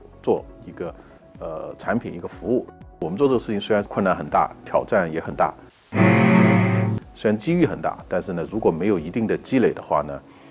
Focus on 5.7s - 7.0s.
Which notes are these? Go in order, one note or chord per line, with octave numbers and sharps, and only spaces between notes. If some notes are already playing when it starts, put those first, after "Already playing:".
A2 C3 F3 F#3